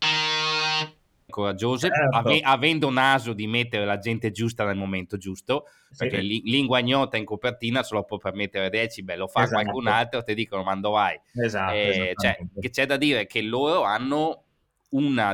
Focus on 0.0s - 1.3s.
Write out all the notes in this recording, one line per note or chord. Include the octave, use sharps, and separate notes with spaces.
D#3